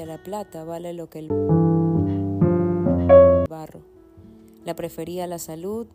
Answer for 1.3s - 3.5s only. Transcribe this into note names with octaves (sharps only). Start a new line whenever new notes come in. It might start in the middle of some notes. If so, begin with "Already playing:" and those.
Already playing: G2 A4
E3
G2
F3
F2
C#5 E5